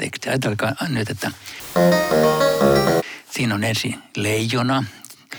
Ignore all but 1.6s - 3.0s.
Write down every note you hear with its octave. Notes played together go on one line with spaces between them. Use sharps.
F2
D#4
D#2
D#3
C#4
C#2
G4
E2